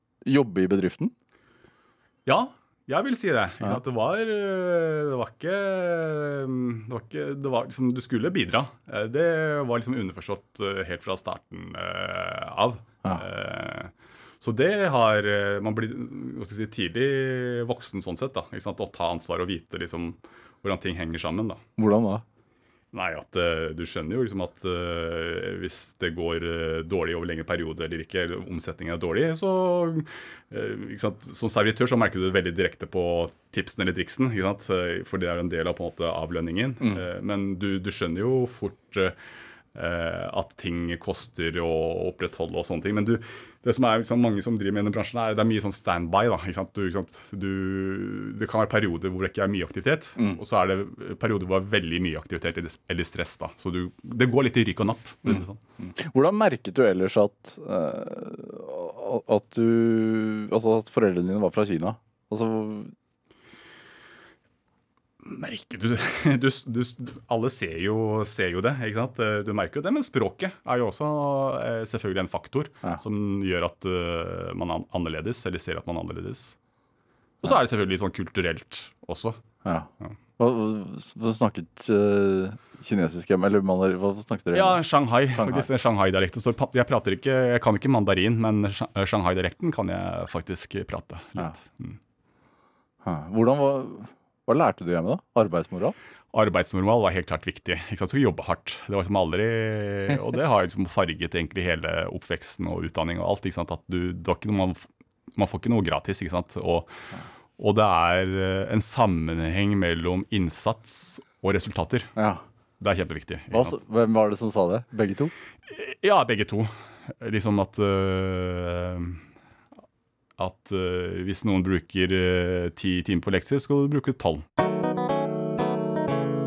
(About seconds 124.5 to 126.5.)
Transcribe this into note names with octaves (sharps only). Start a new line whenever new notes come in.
D#3 F#3 A3 D#4 F#4
B3 D#4
B3
D#3 F#3 A3 C#4
D#3 F#3 A3 B3
D#4
C#3 E3 A3 C#4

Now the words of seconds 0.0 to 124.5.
jobbe i bedriften? Ja, jeg vil si det. Sant? Det var øh, Det var ikke Det var ikke det var liksom, Du skulle bidra. Eh, Det var liksom underforstått helt fra starten av. Ja. Eh, Så det har øh, Man blir si, tidlig voksen sånn sett. da? Å ta ansvar og vite liksom hvordan ting henger sammen. da. Hvordan da? Nei, at eh, Du skjønner jo liksom at uh, hvis det går uh, dårlig over lengre perioder eller ikke, eller omsetningen er dårlig, så uh? Som servitør så merker du det veldig direkte på tipsen eller triksen? Eh, for det er en del av på en måte avlønningen. Eh, men du, du skjønner jo fort eh, at ting koster å opprettholde og sånne ting. Men du, det som er liksom mange som driver med denne bransjen, er det er mye sånn standby. da, ikke sant? Du, ikke sant? Du, det kan være perioder hvor det ikke er mye aktivitet, og så er det perioder hvor det er veldig mye aktivitet eller, stress. da. Så du, det går litt i rykk og napp. Mm. Sånn. Mm. Sånn. Hvordan merket du ellers at eh, at du Altså at foreldrene dine var fra Kina? Altså Merker du, du, du Alle ser jo, ser jo det, ikke sant? Du merker jo det, men språket er jo også eh, selvfølgelig en faktor Ja. som gjør at eh, man er annerledes, eller ser at man er annerledes. Og så er det selvfølgelig sånn kulturelt også. Ja. Hva, hva snakket uh, kinesisk hjemme? Eller mandarin, hva snakket dere Ja. Shanghai. Shanghai. Shanghai-dialekten. Så jeg prater ikke, jeg kan ikke mandarin, men Shanghai-dialekten kan jeg faktisk prate litt. Mm. Hvordan var, Hva lærte du hjemme, da? Arbeidsmoral? Arbeidsmoral var helt klart viktig. Ikke sant? Skulle jobbe hardt. Det var liksom aldri, Og det har liksom farget egentlig hele oppveksten og utdanning og alt. ikke sant? At du, det var ikke noe man, man får ikke noe gratis. ikke sant? Og, og det er eh, en sammenheng mellom innsats og resultater. Ja. Det er kjempeviktig. Hva, hvem var det som sa det? Begge to? Ja, begge to. Liksom at øh, At uh, hvis noen bruker øh, ti timer på lekser, skal du bruke tolv.